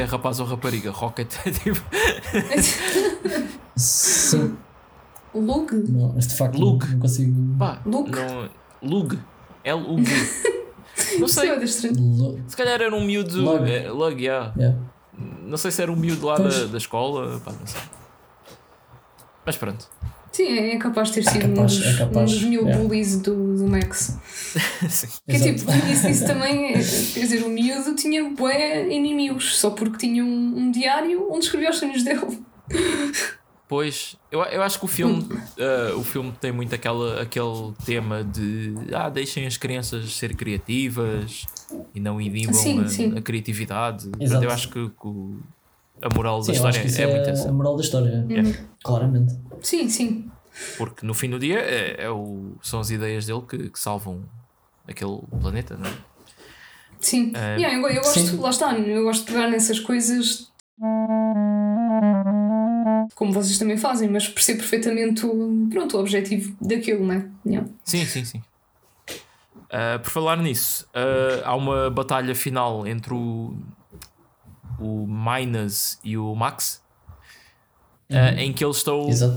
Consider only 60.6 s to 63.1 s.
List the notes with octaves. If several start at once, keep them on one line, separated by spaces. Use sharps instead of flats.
A3
A3
G#3
A#3
A3
G#3
G3
G3
G#3
A3
A#3
A3